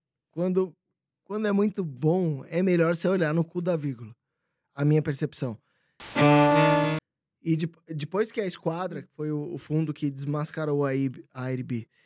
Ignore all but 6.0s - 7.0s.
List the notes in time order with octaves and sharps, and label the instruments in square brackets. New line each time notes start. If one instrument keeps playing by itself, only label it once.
[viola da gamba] D3 [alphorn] D4
[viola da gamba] D#3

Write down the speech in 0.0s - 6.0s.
quando, quando é muito bom, é melhor você olhar no cu da vírgula. A minha percepção.